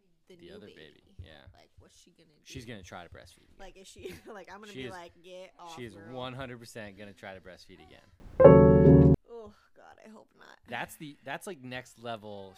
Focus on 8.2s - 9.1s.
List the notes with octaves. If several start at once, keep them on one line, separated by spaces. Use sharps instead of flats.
C5
D#2 C#3 F#3 A4 C#5
D#2 C#3 F#3